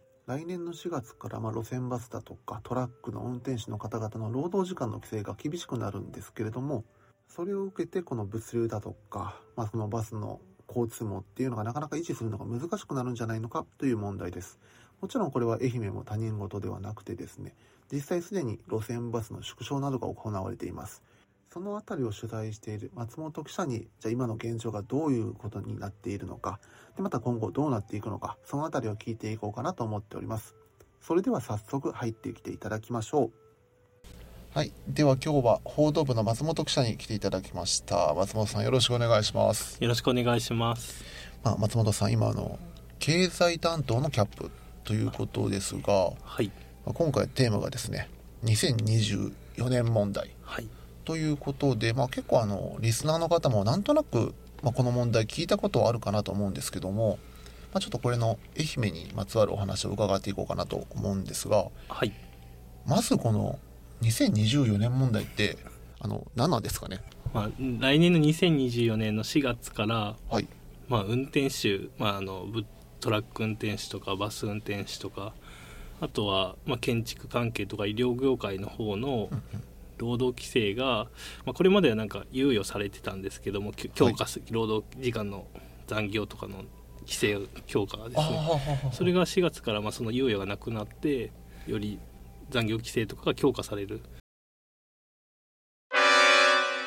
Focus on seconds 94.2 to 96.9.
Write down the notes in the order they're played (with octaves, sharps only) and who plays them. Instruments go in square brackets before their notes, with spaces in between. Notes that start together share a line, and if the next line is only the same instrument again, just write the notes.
[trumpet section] C4 C#4 F#4 B4 C#5 D5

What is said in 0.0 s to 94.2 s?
来年の4月からま路線バスだとかトラックの運転手の方々の労働時間の規制が厳しくなるんですけれども、それを受けてこの物流だとか、まあ、そのバスの交通網っていうのがなかなか維持するのが難しくなるんじゃないのかという問題です。もちろんこれは愛媛も他人事ではなくてですね、実際すでに路線バスの縮小などが行われています。そのあたりを取材している松本記者に、じゃあ今の現状がどういうことになっているのか、で、また今後どうなっていくのか、そのあたりを聞いていこうかなと思っております。それでは早速入ってきていただきましょう。はい。では今日は報道部の松本記者に来ていただきました。松本さんよろしくお願いします。よろしくお願いします。まあ、松本さん、今あの、経済担当のキャップということですが、はい。まあ今回テーマがですね、2024年問題。はい。ということで、まあ、結構あのリスナーの方もなんとなく、まあ、この問題聞いたことはあるかなと思うんですけども、まあ、ちょっとこれの愛媛にまつわるお話を伺っていこうかなと思うんですがはい。まずこの 2024年問題って あの何なんですかね？まあ、来年の2024年の4月から、はい。まあ、運転手、まあ、あの、ぶトラック運転手とか、バス運転手とか、あとは、まあ、建築関係とか医療業界の方の労働規制が、まあ、これまではなんか猶予されてたんですけども、き強化す、労働時間の残業とかの規制強化がですね、あそれが4月からまあその猶予がなくなって より残業規制とかが強化される。